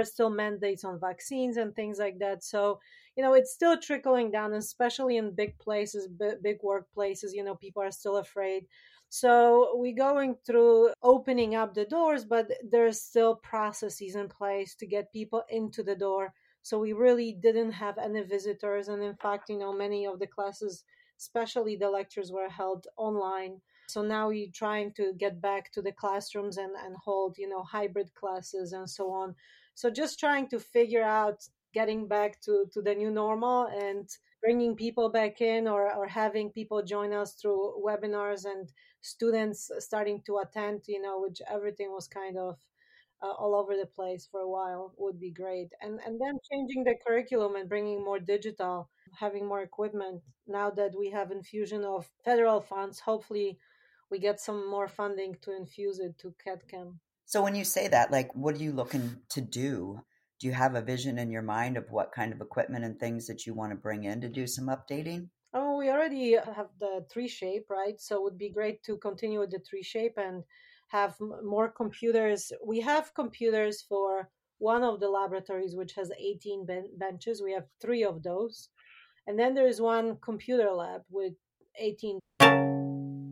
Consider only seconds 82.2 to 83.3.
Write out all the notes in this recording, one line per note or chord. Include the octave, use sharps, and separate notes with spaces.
C#3 F#3 A#4 A5